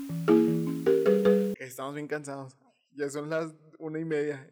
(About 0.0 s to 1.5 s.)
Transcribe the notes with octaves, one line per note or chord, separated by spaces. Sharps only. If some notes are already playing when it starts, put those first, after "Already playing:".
Already playing: C#4
E3
A#3 E4 G#4
E3
C#4
C#4 G4 A#4
G3 G#4 B4
G3 G#4 B4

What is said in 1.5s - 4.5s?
que estamos bien cansados. Ya son las una y media,